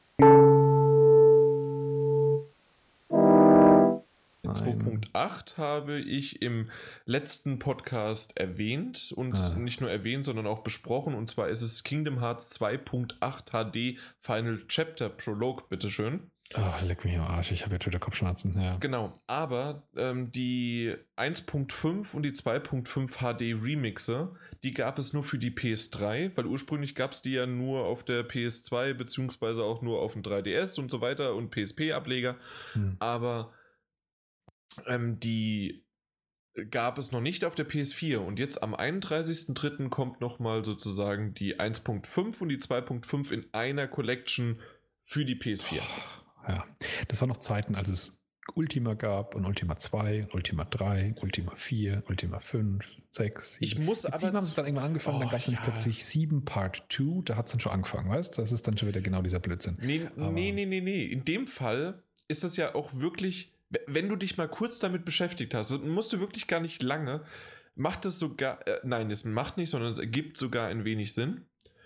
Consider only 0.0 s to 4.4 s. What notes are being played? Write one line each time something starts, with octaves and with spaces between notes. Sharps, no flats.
C#3 A4
D#3 G3 B3 D#4 E4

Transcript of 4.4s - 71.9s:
nein. 2.8 habe ich im letzten Podcast erwähnt und ah. nicht nur erwähnt, sondern auch besprochen. Und zwar ist es Kingdom Hearts 2.8 HD Final Chapter Prologue, bitteschön. Ach, leck mich am Arsch, ich habe jetzt wieder Kopfschmerzen. Ja. Genau, aber ähm, die 1.5 und die 2.5 HD Remixe, die gab es nur für die PS3, weil ursprünglich gab es die ja nur auf der PS2, beziehungsweise auch nur auf dem 3DS und so weiter und PSP-Ableger. Hm. Aber ähm, die gab es noch nicht auf der PS4 und jetzt am 31.03. kommt nochmal sozusagen die 1.5 und die 2.5 in einer Collection für die PS4. Ja, das war noch Zeiten, als es Ultima gab und Ultima 2, Ultima 3, Ultima 4, Ultima 5, 6. 7. Ich muss Mit aber 7 haben sie es dann irgendwann angefangen, Oh, dann gab es ja. plötzlich 7 Part 2, da hat es dann schon angefangen, weißt du? Das ist dann schon wieder genau dieser Blödsinn. Nee, Aber- nee, nee, nee, nee. In dem Fall ist das ja auch wirklich, wenn du dich mal kurz damit beschäftigt hast, musst du wirklich gar nicht lange, macht es sogar, äh, nein, es macht nicht, sondern es ergibt sogar ein wenig Sinn.